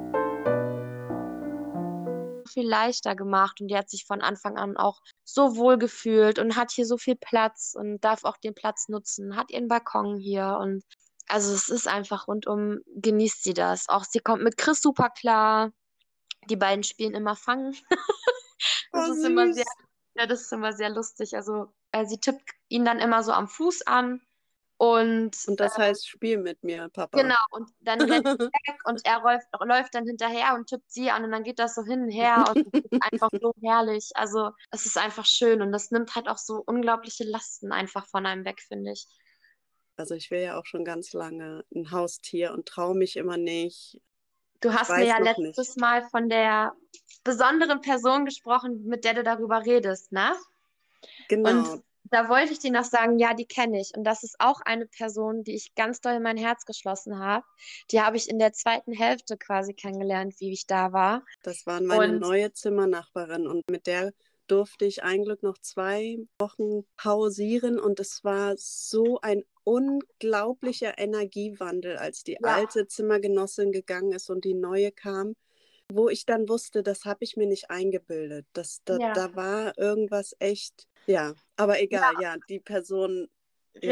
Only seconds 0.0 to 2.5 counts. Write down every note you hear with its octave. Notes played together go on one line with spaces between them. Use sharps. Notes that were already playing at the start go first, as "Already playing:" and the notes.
Already playing: B1
D4 A4 C5
B2 B4 D5
B3
B1
D4
F3
B3